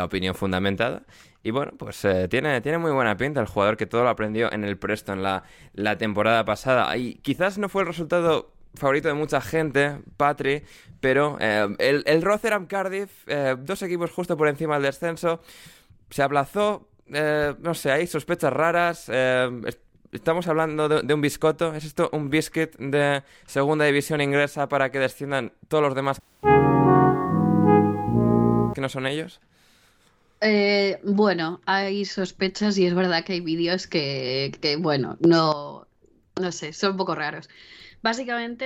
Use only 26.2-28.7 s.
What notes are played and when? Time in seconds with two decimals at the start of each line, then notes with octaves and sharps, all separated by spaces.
26.45 D#2 C#3 F#3 A#3 G#4
26.86 F#4
27.26 G#2 E3 B3
27.66 G#4
28.07 A#1 A#2 G#3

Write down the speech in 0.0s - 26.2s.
opinión fundamentada. Y bueno, pues eh, tiene, tiene muy buena pinta el jugador que todo lo aprendió en el Preston la, la temporada pasada. Y quizás no fue el resultado favorito de mucha gente, Patri, pero eh, el, el Rotherham Cardiff, eh, dos equipos justo por encima del descenso, se aplazó, no sé, hay sospechas raras, estamos hablando de, un biscoto. ¿Es esto un biscuit de segunda división inglesa para que desciendan todos los demás